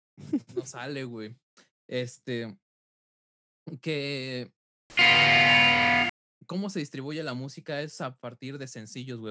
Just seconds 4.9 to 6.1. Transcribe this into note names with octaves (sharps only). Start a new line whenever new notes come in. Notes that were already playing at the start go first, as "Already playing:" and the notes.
B3 F4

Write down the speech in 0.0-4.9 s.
No sale, güey. Este, que